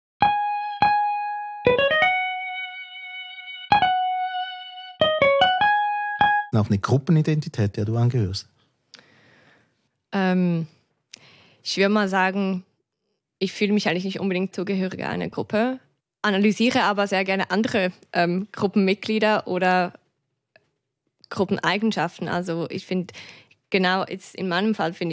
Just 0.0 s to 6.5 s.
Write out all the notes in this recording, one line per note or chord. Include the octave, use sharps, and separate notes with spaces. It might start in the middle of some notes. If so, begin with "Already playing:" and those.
G#5
G#5
B4
C#5
D#5
F#5
G#5
F#5
D#5
C#5
F#5
G#5
G#5